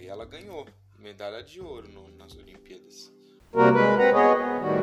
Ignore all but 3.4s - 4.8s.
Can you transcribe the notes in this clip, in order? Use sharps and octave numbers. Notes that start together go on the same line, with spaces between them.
C3 G3 A#3 F#4 A#4
G#3 B4
C4 B4 F#5 A#5
B3 F#4 G#4 C#5 D#5
B3
A2 D#3 G3 F#4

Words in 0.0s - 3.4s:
E ela ganhou medalha de ouro no- nas Olimpíadas.